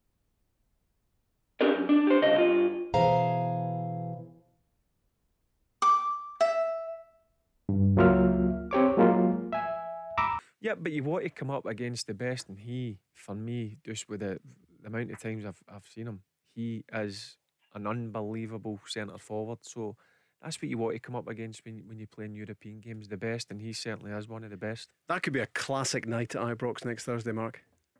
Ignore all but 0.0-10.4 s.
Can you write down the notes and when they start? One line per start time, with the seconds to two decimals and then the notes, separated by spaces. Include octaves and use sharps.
1.61 C#4 D4 G4 G#4 A#4 D5
1.75 F#2
1.89 D4
2.07 G4 C5
2.22 C2 C#3 D#5
2.38 G2 F4
2.94 B2 E3 G#4 C5 F5 A#5
5.82 D6
6.41 E5
7.69 G2
7.96 C#2 F#3 A#3 F4 E5 F6
8.71 C4 G4 C#5 D6
8.97 F#3 G#3 A#3 F4
9.53 E5 G#5
10.18 A#5 B5 D6 E6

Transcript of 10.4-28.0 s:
Yeah, but you want to come up against the best, and he, for me, just with the, the amount of times I've I've seen him, he is an unbelievable centre forward. So that's what you want to come up against when when you play in European games, the best, and he certainly is one of the best. That could be a classic night at Ibrox next Thursday, Mark.